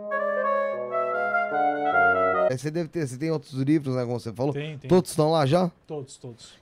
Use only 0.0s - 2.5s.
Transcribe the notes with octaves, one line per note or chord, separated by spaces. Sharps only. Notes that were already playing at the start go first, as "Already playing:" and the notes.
Already playing: G#3
C#5
D5
G#3
C5
C#5
B2
E5
G#3 F5
F5
F5
D3 F#5
F#5
E5
F#2 F5
E5
F#3 D#5